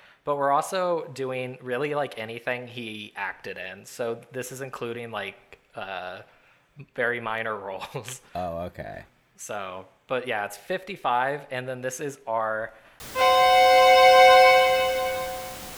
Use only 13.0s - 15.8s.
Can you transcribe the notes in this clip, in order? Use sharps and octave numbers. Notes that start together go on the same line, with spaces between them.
C5 F#5